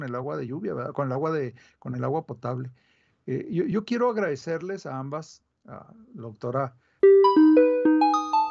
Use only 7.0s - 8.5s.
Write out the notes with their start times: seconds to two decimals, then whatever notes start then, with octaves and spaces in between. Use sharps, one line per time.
7.03 G4
7.24 B5
7.36 D#4
7.57 B4
7.85 D#4
8.01 G#5
8.14 D#6
8.33 A5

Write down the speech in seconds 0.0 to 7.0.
el agua de lluvia, con el agua, de, con el agua potable. Eh, yo, quiero agradecerles a ambas, a la doctora